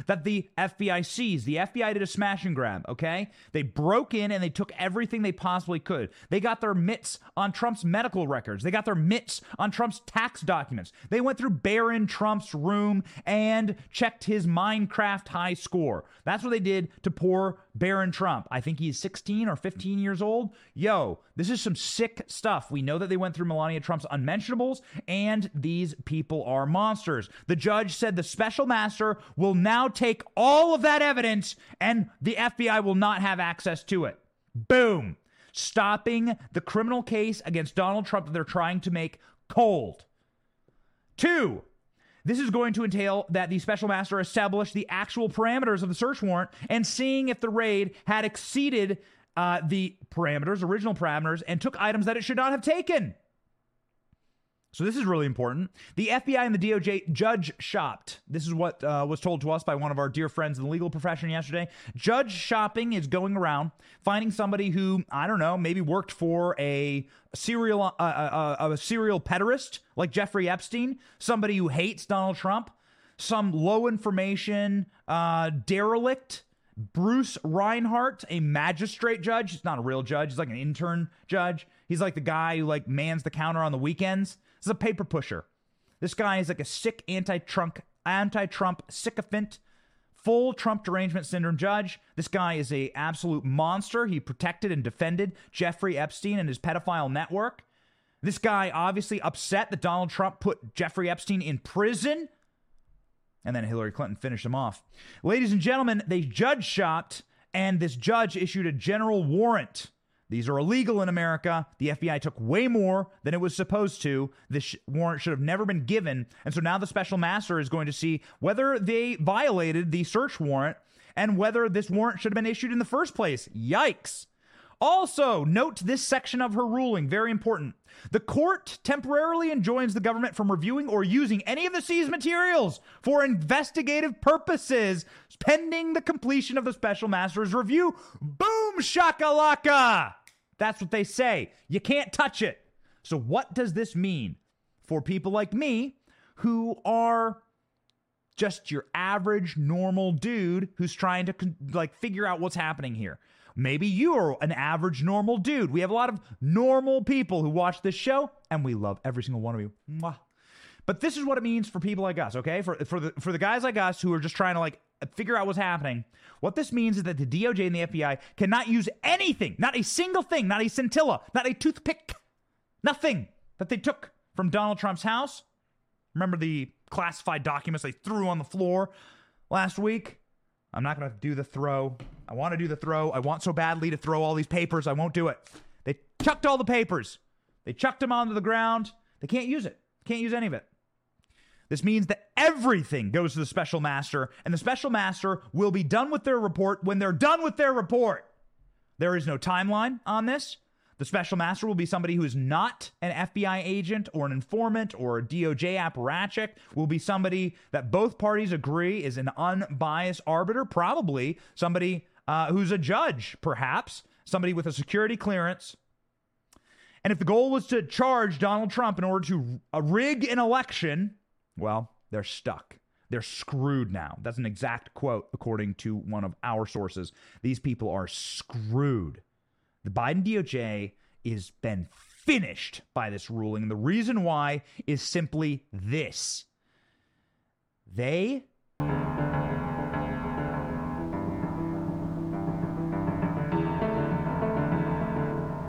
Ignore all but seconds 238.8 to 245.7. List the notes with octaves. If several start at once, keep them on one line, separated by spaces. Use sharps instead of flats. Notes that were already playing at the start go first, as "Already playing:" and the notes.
Already playing: D2 D3
E1
E1
D3
D2
E1
E1
D3
D2
E1
E1
D3
D2
E1
E1
E3
G2
A1
A1
E3
G2
A1
A1
E3
G2
A1
A1
E3
G2
A1
A1
D3
E2
F1
A3
D3
E2
F1
A3
D3
E2
F1
A3
D3
E2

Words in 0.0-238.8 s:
that the FBI seized. The FBI did a smash and grab, okay? They broke in and they took everything they possibly could. They got their mitts on Trump's medical records, they got their mitts on Trump's tax documents. They went through Barron Trump's room and checked his Minecraft high score. That's what they did to poor Barron Trump. I think he's 16 or 15 years old. Yo, this is some sick stuff stuff. We know that they went through Melania Trump's unmentionables, and these people are monsters. The judge said the special master will now take all of that evidence, and the FBI will not have access to it. Boom. Stopping the criminal case against Donald Trump that they're trying to make cold. Two, this is going to entail that the special master establish the actual parameters of the search warrant and seeing if the raid had exceeded uh, the parameters, original parameters, and took items that it should not have taken. So this is really important. The FBI and the DOJ judge shopped. This is what uh, was told to us by one of our dear friends in the legal profession yesterday. Judge shopping is going around finding somebody who I don't know, maybe worked for a serial uh, uh, uh, a serial pederast like Jeffrey Epstein, somebody who hates Donald Trump, some low information uh, derelict Bruce Reinhart, a magistrate judge. He's not a real judge. He's like an intern judge. He's like the guy who like mans the counter on the weekends. He's a paper pusher. This guy is like a sick anti-Trump, anti-Trump sycophant, full Trump derangement syndrome judge. This guy is a absolute monster. He protected and defended Jeffrey Epstein and his pedophile network. This guy obviously upset that Donald Trump put Jeffrey Epstein in prison and then Hillary Clinton finished him off. Ladies and gentlemen, they judge shot, and this judge issued a general warrant. These are illegal in America. The FBI took way more than it was supposed to. This sh- warrant should have never been given. And so now the special master is going to see whether they violated the search warrant and whether this warrant should have been issued in the first place. Yikes. Also, note this section of her ruling, very important. The court temporarily enjoins the government from reviewing or using any of the seized materials for investigative purposes pending the completion of the special master's review. Boom shakalaka! That's what they say. You can't touch it. So, what does this mean for people like me who are just your average normal dude who's trying to like figure out what's happening here? Maybe you're an average normal dude. We have a lot of normal people who watch this show, and we love every single one of you. Mwah. But this is what it means for people like us, okay? For for the for the guys like us who are just trying to like figure out what's happening. What this means is that the DOJ and the FBI cannot use anything, not a single thing, not a scintilla, not a toothpick, nothing that they took from Donald Trump's house. Remember the classified documents they threw on the floor last week? I'm not going to do the throw. I want to do the throw. I want so badly to throw all these papers. I won't do it. They chucked all the papers. They chucked them onto the ground. They can't use it. Can't use any of it. This means that everything goes to the special master, and the special master will be done with their report when they're done with their report. There is no timeline on this. The special master will be somebody who is not an FBI agent or an informant or a DOJ apparatchik, will be somebody that both parties agree is an unbiased arbiter, probably somebody uh, who's a judge, perhaps, somebody with a security clearance. And if the goal was to charge Donald Trump in order to uh, rig an election, well, they're stuck. They're screwed now. That's an exact quote, according to one of our sources. These people are screwed. The Biden DOJ is been finished by this ruling. The reason why is simply this they